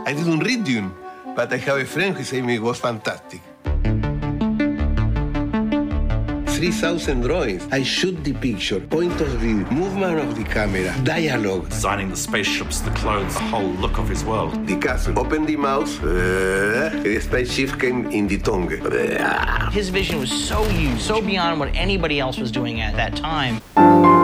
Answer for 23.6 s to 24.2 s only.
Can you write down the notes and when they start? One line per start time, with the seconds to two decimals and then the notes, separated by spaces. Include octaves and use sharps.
23.77 G2 F3 A5
24.04 C6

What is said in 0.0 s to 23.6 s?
I didn't read Dune, but I have a friend who said it was fantastic. 3,000 drawings. I shoot the picture, point of view, movement of the camera, dialogue. Designing the spaceships, the clothes, the whole look of his world. The castle. Open the mouth, uh, the spaceship came in the tongue. His vision was so huge, so beyond what anybody else was doing at that time.